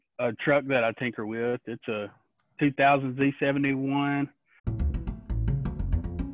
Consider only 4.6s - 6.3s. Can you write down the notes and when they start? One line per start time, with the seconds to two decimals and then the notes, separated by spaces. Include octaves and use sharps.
4.67 A2
4.79 D2
4.94 E3
5.07 A3
5.29 A1
5.48 C#3
5.65 D2
5.79 F1
5.92 E2
6.04 F2
6.19 C#4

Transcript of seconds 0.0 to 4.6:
a truck that I tinker with. It's a 2000 Z71